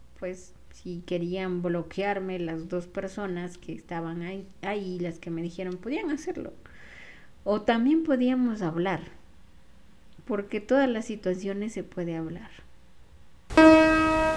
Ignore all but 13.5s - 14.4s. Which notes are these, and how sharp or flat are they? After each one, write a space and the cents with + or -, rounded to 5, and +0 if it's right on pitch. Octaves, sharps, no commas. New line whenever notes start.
D#4 +30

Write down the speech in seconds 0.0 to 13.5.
pues si querían bloquearme las dos personas que estaban ahí, ahí, las que me dijeron, podían hacerlo. O también podíamos hablar, porque todas las situaciones se puede hablar.